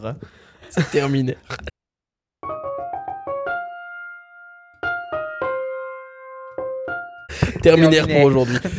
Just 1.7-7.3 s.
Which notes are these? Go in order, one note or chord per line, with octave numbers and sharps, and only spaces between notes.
C#6
D#5 D#6
C#5 C#6
F5
G5
G5
C#5 C#6
F5 F6
F5 F6
D#5 D#6
C5 C6
C5 C6
F5 F6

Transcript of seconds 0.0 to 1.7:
Hein. Terminé.